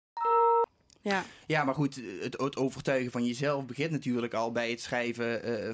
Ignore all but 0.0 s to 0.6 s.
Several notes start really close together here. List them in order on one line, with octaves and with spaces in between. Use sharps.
A#5 E6 A#4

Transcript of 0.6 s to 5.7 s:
Ja. Ja, maar goed, het, het overtuigen van jezelf begint natuurlijk al bij het schrijven uh,